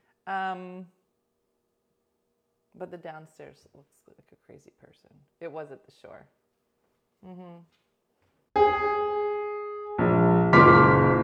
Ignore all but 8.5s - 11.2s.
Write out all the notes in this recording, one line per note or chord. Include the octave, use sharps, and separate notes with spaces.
G#4
A#1
F#1 A#2 C6 D6 F6 B6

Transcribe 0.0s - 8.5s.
Um, but the downstairs looks like a crazy person. It was at the shore. Mm-hmm.